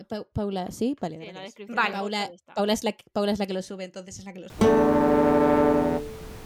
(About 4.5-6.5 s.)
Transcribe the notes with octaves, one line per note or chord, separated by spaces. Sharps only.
E2 D3 A3